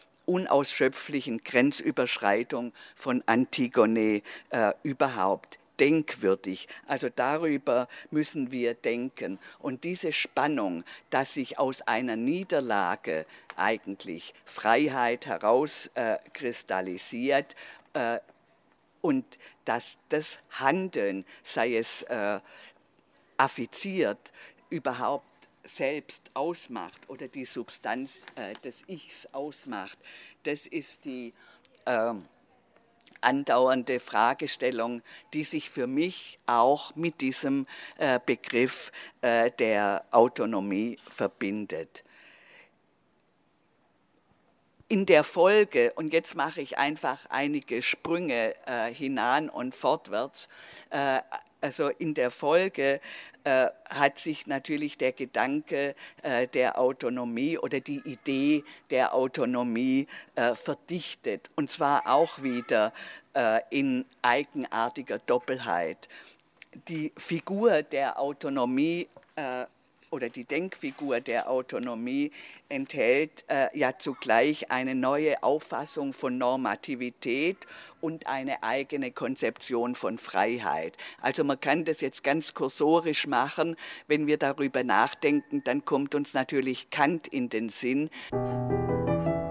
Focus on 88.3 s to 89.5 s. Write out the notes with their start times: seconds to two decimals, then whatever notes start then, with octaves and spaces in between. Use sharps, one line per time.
88.32 B2 G4
88.51 B2
88.70 E2 G4
88.88 E2 B4
89.07 E3 D5
89.26 E3 E5